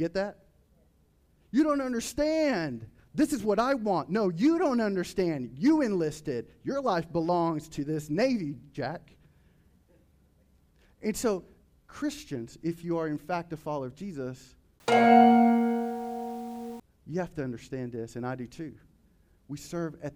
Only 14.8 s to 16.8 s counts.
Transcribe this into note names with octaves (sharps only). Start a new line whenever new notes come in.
A#3 F#5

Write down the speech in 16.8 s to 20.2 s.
you have to understand this, and I do too. We serve at